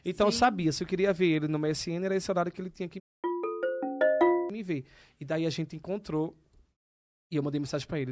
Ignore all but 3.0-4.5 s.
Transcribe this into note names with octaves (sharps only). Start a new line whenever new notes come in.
F4
A4
C5
C#4
C5 D#5
F4 F5